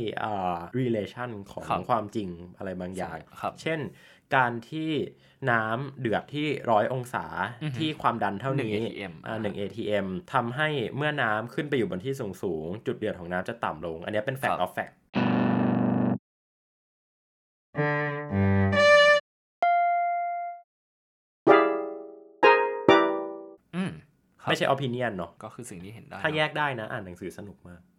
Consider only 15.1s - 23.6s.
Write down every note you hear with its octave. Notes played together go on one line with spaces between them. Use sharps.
G2 B2
D3
G2
D5
F5
E4 G4 G#4 D5 E5 F5
G#4 A#4 C5 G#5 A#5
E4 G4 B4 D5 A#5 D6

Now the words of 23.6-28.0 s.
อืม ครับไม่ใช่ opinion เนาะก็คือสิ่งที่เห็นได้ ถ้าเนอะแยกได้นะ อ่านหนังสือสนุกมาก